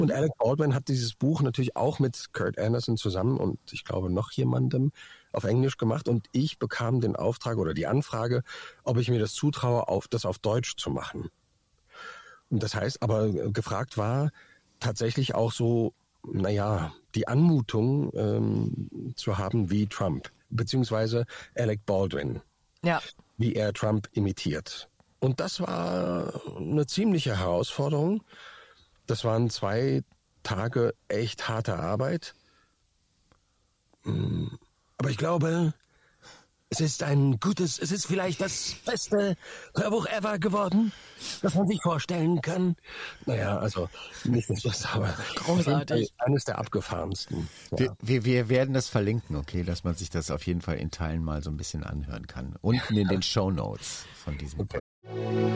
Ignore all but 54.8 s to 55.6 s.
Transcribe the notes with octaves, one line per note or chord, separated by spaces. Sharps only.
A2 E3 F#4